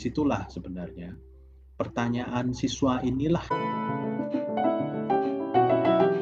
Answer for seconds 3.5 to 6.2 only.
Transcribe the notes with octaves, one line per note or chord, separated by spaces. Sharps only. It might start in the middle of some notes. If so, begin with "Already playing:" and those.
Already playing: C#3 E3 A4 B4 B5
A3
A3
C#3
A3
D4
D4
A3
F#5
D4 E4 E5
D3
A3
C#4 G4 G5
C#4
E4
B2 F#4 F#5
C#4 E4 E5
F#3 E4 E5
E3 G4 G5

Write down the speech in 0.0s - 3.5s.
situlah sebenarnya pertanyaan siswa inilah